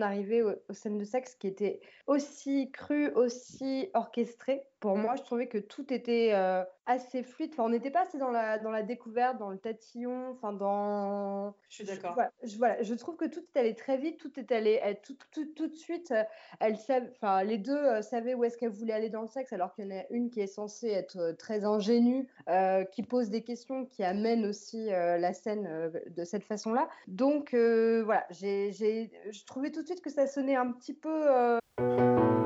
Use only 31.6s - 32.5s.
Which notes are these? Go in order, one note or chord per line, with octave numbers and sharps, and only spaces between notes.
B2 B3
B2 B3
A2 A3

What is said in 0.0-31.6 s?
arriver aux scènes de sexe qui étaient aussi crues, aussi orchestrées pour moi, je trouvais que tout était euh, assez fluide. Enfin, on n'était pas assez dans la, dans la découverte, dans le tatillon, enfin dans. Je suis d'accord. Je, voilà, je, trouve que tout est allé très vite, tout est allé tout, tout, tout, de suite. Euh, elle enfin, les deux euh, savaient où est-ce qu'elle voulait aller dans le sexe, alors qu'il y en a une qui est censée être très ingénue, qui pose des questions, qui amène aussi la scène de cette façon-là. Donc voilà, j'ai, je trouvais tout de suite que ça sonnait un petit peu